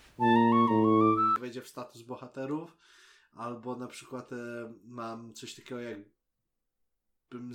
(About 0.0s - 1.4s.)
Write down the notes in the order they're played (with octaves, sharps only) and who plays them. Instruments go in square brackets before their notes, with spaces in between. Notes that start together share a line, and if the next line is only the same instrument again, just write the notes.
[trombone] A#2 [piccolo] A5
[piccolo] A#5
C#6
[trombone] A2 [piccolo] A#5
[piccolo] C#6
D6
E6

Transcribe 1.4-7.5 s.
wejdzie w status bohaterów, albo na przykład mam coś takiego jak bym